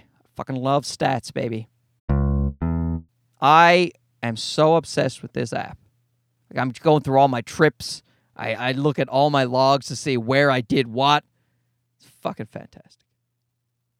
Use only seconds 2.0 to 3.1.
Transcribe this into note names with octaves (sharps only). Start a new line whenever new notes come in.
C#2
E2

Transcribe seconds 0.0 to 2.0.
I fucking love stats, baby.